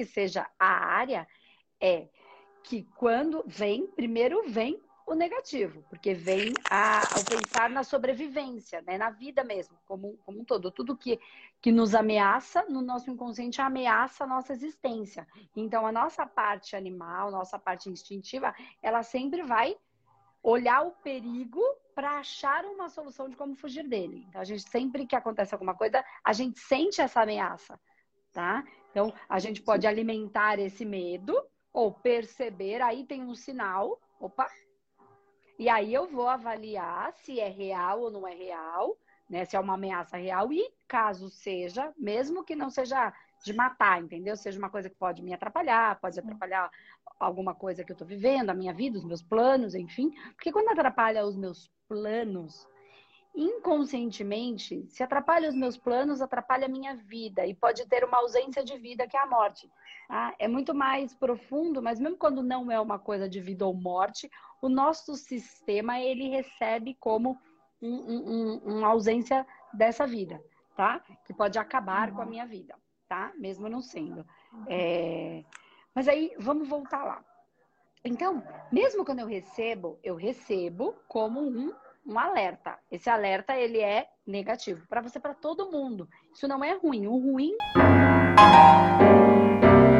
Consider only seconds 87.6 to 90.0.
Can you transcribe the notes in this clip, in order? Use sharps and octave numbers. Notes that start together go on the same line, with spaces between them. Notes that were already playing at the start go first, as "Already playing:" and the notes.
Already playing: G#5
G1 F2 C#3 F3
G1 G2 F3 G#5 C6
G5 A#5
G#2 G3 A#3 C#4
C2 C3 G3 A#3